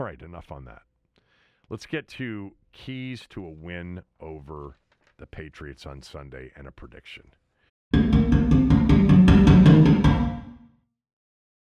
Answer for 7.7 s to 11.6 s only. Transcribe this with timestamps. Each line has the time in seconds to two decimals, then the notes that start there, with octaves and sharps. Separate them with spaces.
7.94 A3
8.13 A#3
8.32 A#3
8.51 C4
8.70 A3
8.89 G3
9.09 F#3
9.28 G3
9.47 F#3
9.66 D#3
9.85 G3
10.04 A#3